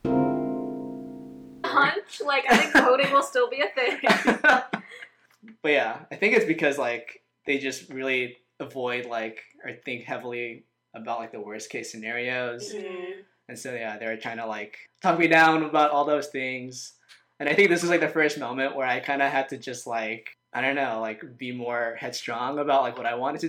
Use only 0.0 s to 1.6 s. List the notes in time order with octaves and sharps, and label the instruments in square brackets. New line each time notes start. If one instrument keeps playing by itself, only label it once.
[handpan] D3 G#3 C4 E4 F4 A#4